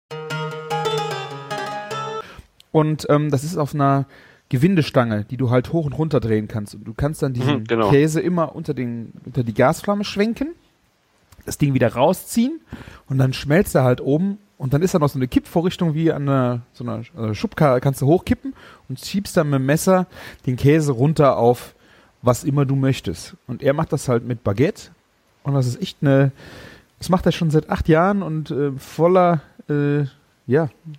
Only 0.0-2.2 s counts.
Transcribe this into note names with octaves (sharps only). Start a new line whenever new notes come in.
D#3
D#3 A#4
D#3
D#3 G#4
A4
D#3
G#4
C#3 G4
C#3
G#3 G#4
G4
G#4
G#3
C#3 A4